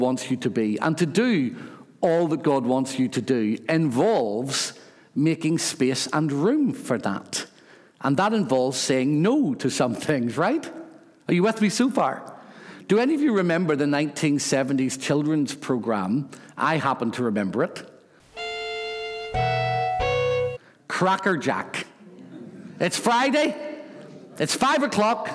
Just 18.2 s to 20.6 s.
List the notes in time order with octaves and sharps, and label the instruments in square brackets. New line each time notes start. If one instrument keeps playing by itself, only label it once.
[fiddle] A4 F5
[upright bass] B2 E3 [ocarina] A#4 [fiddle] E5 [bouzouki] F#5
[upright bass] G2 C3 [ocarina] B4 [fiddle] C#5